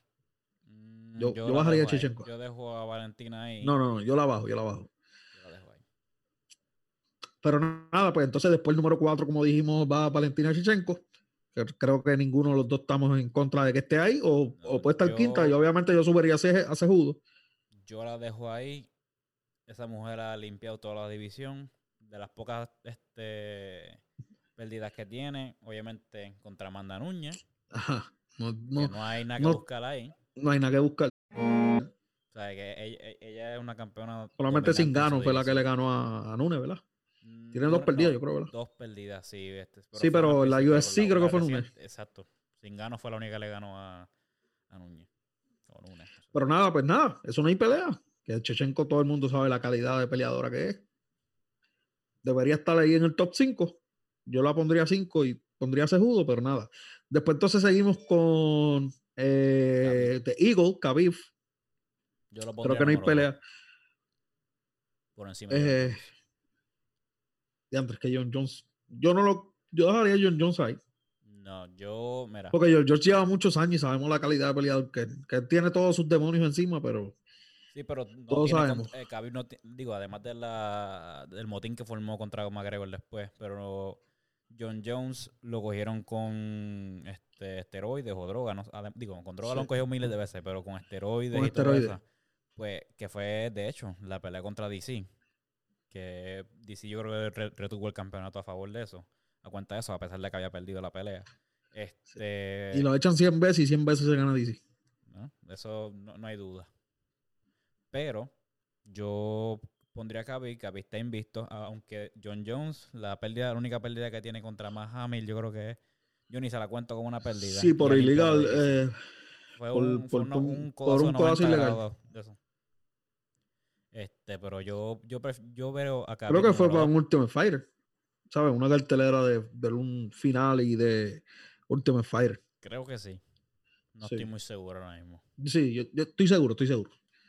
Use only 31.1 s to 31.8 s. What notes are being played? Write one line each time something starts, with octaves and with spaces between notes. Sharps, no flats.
A#2 G#3 A#4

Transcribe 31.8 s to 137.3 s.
O sea, que ella, es una campeona. Solamente sin gano fue la que le ganó a, a Núñez, ¿verdad? Mm, Tiene dos perdidas, yo creo, ¿verdad? Dos perdidas, sí. Este, pero sí, pero la UFC creo que fue Núñez. Exacto. Sin gano fue la única que le ganó a, a Núñez. Pero nada, pues nada, eso no hay pelea. Que Chechenko todo el mundo sabe la calidad de peleadora que es. Debería estar ahí en el top 5. Yo la pondría 5 y pondría Sejudo, pero nada. Después entonces seguimos con eh, The Eagle, Khabib. Yo lo Creo que no hay pelea. Por encima. Eh, de antes que John Jones. Yo no lo. Yo dejaría a John Jones ahí. No, yo. Mira. Porque John Jones lleva muchos años y sabemos la calidad de peleador que, que tiene todos sus demonios encima, pero. Sí, pero no todos tiene, sabemos. Eh, no digo, además de la, del motín que formó contra McGregor después, pero John Jones lo cogieron con este esteroides o drogas. No, digo, con drogas lo han cogido miles de veces, pero con esteroides con y esteroides. todo eso. Pues que fue, de hecho, la pelea contra DC que DC yo creo que retuvo el campeonato a favor de eso. A cuenta de eso, a pesar de que había perdido la pelea. Este, y lo echan 100 veces y 100 veces se gana DC. ¿no? Eso no, hay duda. Pero yo pondría a Khabib, Khabib está invisto, aunque John Jones, la pérdida, la única pérdida que tiene contra Mahamil, yo creo que es, yo ni se la cuento como una pérdida. Sí, por ilegal. Eh, fue un, por, un, por un codazo ilegal. Eso. Este, pero yo, yo, yo veo acá. Creo que fue para un Ultimate Fighter. ¿Sabes? Una cartelera de, un final y de Ultimate Fighter. Creo que sí. No estoy muy seguro ahora mismo. Sí, yo, estoy seguro, estoy seguro.